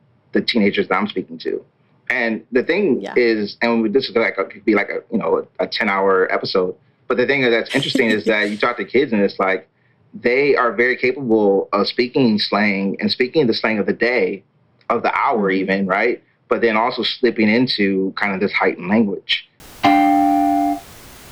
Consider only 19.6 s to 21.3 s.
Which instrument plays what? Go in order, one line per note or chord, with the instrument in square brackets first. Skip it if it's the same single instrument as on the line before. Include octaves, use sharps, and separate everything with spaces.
[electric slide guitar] D4 F5 G5